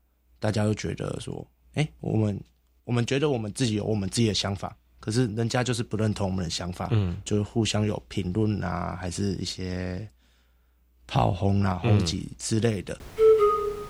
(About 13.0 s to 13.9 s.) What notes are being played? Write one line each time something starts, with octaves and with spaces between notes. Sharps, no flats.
A4
G#4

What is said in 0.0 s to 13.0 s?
大家都觉得说，哎、我们我们觉得我们自己有我们自己的想法，可是人家就是不认同我们的想法，嗯，就是互相有评论啊，还是一些炮轰啊、轰击之类的。